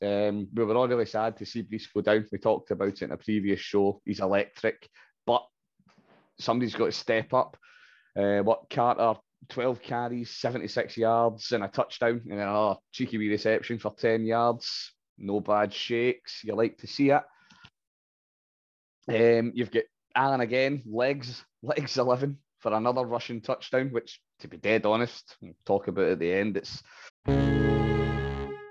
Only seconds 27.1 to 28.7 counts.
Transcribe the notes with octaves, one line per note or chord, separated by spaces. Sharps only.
C#2 A2 C#3 G#4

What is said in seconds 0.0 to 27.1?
Um, we were all really sad to see Breece go down. We talked about it in a previous show. He's electric, but somebody's got to step up. Uh, what Carter, 12 carries, 76 yards, and a touchdown, and a oh, cheeky wee reception for 10 yards. No bad shakes. You like to see it. Um, you've got Allen again, legs, legs 11 for another rushing touchdown, which, to be dead honest, we'll talk about at the end, it's